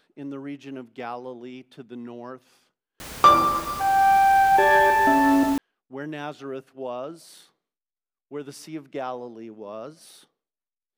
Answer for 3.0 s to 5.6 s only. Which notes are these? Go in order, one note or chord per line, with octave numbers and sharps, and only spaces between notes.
D6
G5
G4 D5 G#5 A5
C#4 E5